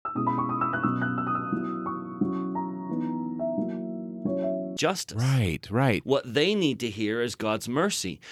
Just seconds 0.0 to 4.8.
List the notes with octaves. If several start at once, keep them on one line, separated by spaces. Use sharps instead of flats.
E6
B2 G#3 C#4 E4 D#6
B5
C#6
D#6
E6
F#6
B2 F#3 C#4 E6
F#6
E6
D#6
E6
F#3 B3 E4
C#6
F#3 C#4 E4
A#5
E3 B3 D#4
E5
F#3 A#3 E4
F#3 C#4 E4 C#5
E5